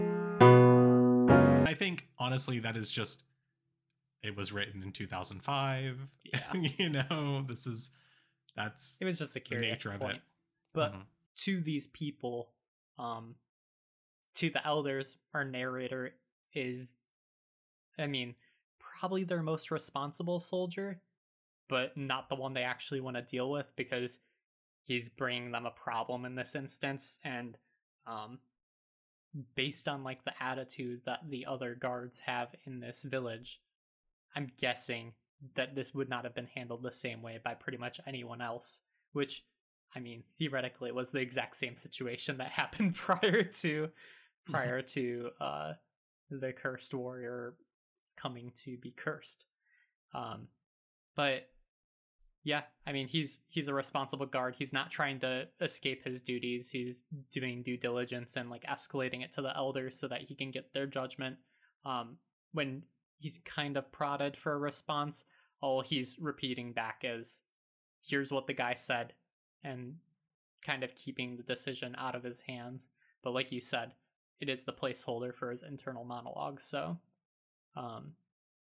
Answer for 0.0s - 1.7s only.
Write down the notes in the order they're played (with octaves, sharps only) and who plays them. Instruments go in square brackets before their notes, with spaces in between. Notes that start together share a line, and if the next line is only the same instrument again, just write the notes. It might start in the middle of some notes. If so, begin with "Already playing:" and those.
Already playing: [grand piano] F3 G#3
[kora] B2 B3
[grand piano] F#2 C#3 G#3 C#4 F4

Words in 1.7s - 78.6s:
i think honestly that is just it was written in 2005 Yeah. you know this is that's it was just a the curious nature of it But Mhm. to these people, um, to the elders, our narrator is, I mean, probably their most responsible soldier, but not the one they actually want to deal with because he's bringing them a problem in this instance. And, um, based on like the attitude that the other guards have in this village, I'm guessing that this would not have been handled the same way by pretty much anyone else, which I mean, theoretically, it was the exact same situation that happened prior to prior to uh, the cursed warrior coming to be cursed. Um, but yeah, I mean, he's he's a responsible guard. He's not trying to escape his duties. He's doing due diligence and like escalating it to the elders so that he can get their judgment. Um, when he's kind of prodded for a response, all he's repeating back is, "Here's what the guy said." and kind of keeping the decision out of his hands. But like you said, it is the placeholder for his internal monologue. So, um,